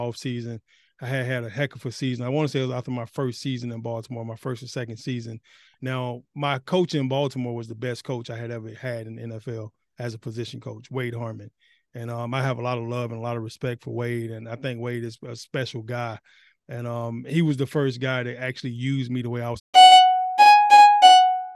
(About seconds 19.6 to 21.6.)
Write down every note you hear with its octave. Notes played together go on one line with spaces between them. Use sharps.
F#5
G#5
G#5
F#5